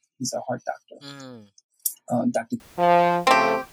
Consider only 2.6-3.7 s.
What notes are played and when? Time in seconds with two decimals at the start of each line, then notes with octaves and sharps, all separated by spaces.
2.78 F3
3.27 C#3 F3 A3 C4 G4